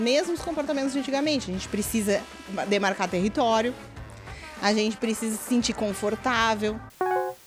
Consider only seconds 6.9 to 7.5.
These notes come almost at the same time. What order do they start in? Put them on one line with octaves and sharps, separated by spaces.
F#4 G#5 F#5 C5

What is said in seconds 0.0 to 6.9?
mesmos comportamentos de antigamente. A gente precisa demarcar território, a gente precisa se sentir confortável.